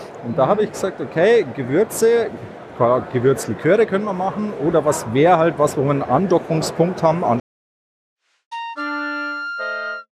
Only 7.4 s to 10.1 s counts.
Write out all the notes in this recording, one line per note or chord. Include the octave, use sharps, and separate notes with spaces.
A#5
D4 F6
A3 C5 D#5